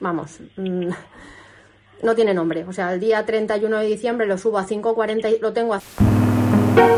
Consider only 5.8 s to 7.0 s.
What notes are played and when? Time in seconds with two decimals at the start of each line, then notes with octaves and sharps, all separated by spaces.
6.00 G#2 B2
6.53 G#3
6.77 F#4 A#4 G5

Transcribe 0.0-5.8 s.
vamos, mm, no tiene nombre. O sea, el día 31 de diciembre lo subo a 5.40, y- lo tengo a